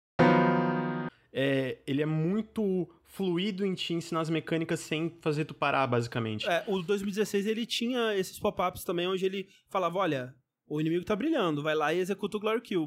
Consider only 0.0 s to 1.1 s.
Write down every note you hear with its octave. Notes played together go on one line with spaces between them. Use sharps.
D#3 F3 F#3 B3 D#4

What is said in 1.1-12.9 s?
é, ele é muito fluido em te ensinar as mecânicas sem fazer tu parar, basicamente. É, o 2016 ele tinha esses pop-ups também onde ele falava, olha, o inimigo tá brilhando, vai lá e executa o Glory Kill.